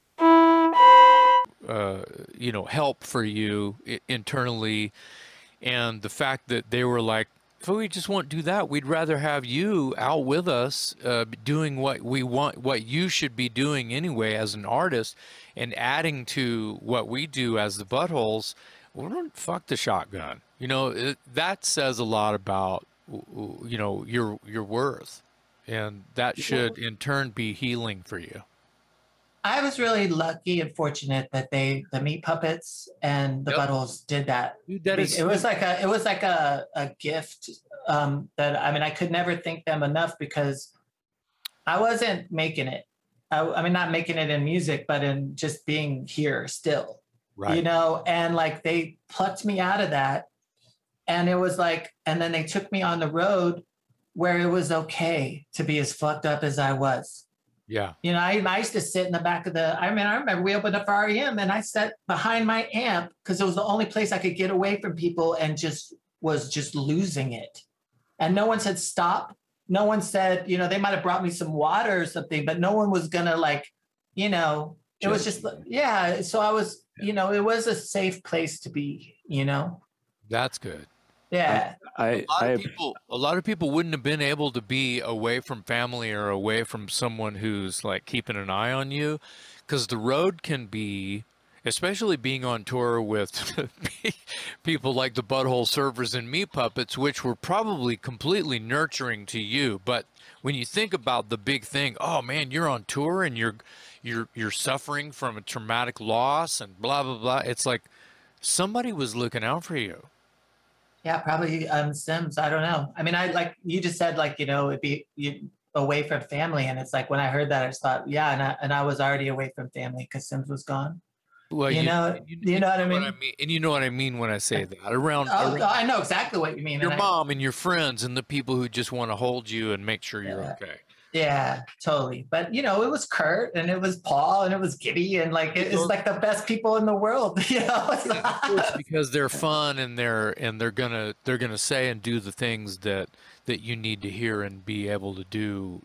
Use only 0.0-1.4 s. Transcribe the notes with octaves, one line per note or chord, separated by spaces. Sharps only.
E4
C5 B5